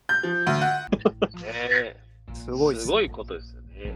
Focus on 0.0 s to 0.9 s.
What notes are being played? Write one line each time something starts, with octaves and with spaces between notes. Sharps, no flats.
G6
F3
D2
F#5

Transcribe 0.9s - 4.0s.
ねすごいっすごいことですよね。